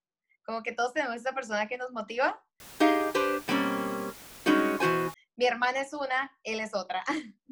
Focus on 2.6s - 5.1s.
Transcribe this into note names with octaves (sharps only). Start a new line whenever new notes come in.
D#4 G4 G#4 D#5 F5
D4 G4 B4 C5
B2 G3 A#3 C4 C#4
G3 G#3 C#4 D#4 F#4
B2 E3 F#4 C5 G#5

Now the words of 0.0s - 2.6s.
como que todos tenemos esa persona que nos motiva,